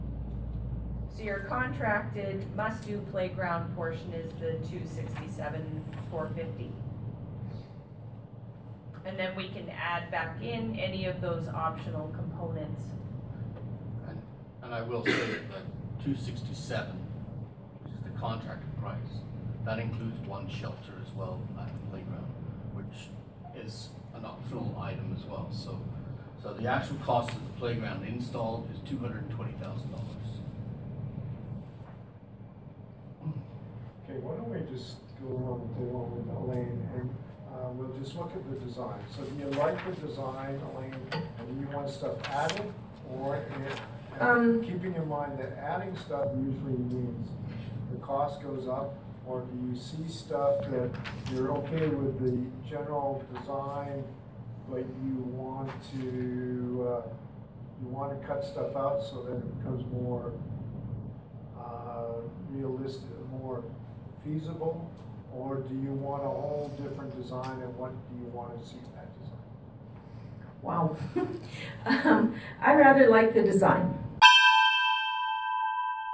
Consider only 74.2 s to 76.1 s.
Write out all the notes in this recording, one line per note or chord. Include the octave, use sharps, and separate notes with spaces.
A5 B5 G6 E7 G7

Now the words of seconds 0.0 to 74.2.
So your contracted must-do playground portion is the 267, 450. And then we can add back in any of those optional components. And I will say that two sixty-seven, which is the contracted price, that includes one shelter as well at the playground, which is an optional item as well, so, so the actual cost of the playground installed is two hundred and twenty thousand dollars. Why don't we just go around the table with Elaine and, uh, we'll just look at the design. So do you like the design, Elaine, and do you want stuff added? Or, it- Um, keeping in mind that adding stuff usually means the cost goes up? Or do you see stuff that you're okay with the general design, but you want to, uh, you want to cut stuff out so that it becomes more, uh, realistic, more feasible? Or do you want a whole different design and what do you want to see in that design? Wow. Um, I rather like the design.